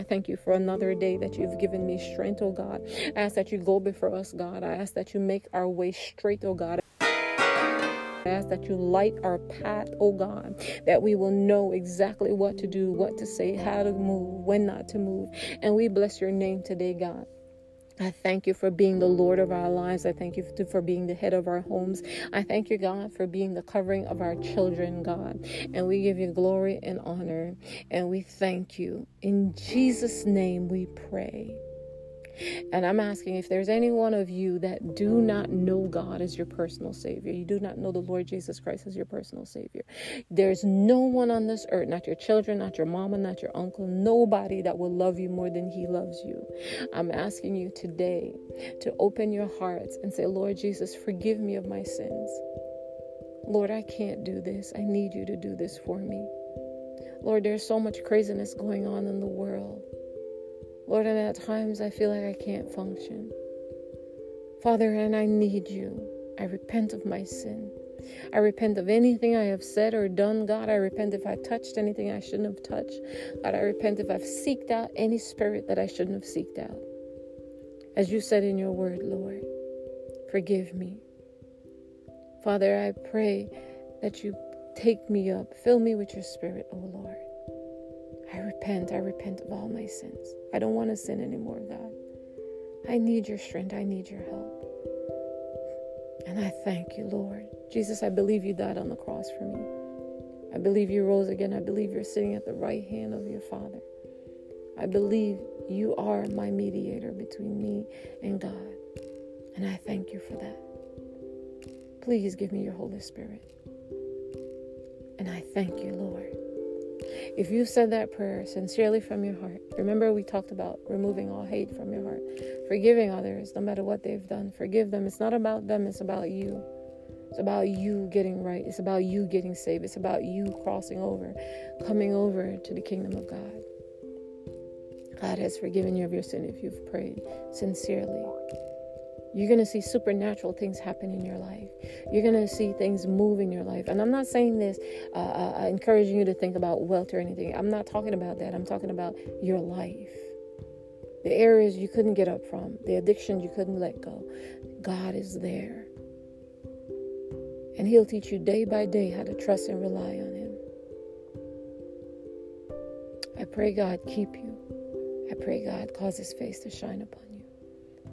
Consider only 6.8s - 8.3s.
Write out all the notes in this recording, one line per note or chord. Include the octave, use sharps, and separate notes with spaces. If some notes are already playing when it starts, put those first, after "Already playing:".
E4 G#4 A#4 B4 D#5 F5
C#4 G4 G#4 A#4 B4 F#5
A#3 B3 D#4
C5 D5